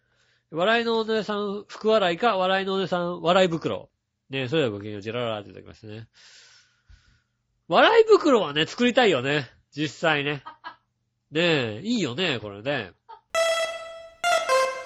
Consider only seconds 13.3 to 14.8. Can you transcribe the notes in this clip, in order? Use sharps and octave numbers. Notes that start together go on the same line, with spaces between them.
E5
F5
E5
C5